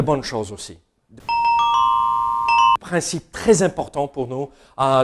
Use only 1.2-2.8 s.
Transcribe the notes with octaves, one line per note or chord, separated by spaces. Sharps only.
A#5
A#5
D6
C6
A#5
C6